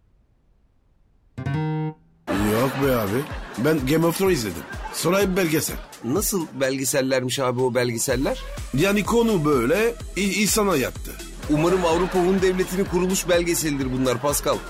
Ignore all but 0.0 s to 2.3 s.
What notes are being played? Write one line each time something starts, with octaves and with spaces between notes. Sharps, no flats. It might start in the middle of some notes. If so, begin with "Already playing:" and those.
C3
C#3
D#3